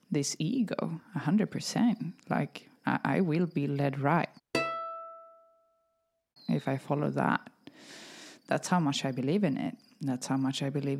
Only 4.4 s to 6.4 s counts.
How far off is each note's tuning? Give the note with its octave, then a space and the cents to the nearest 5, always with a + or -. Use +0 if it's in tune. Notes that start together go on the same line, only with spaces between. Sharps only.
E5 +5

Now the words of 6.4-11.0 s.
if I follow that. That's how much I believe in it. That's how much I believe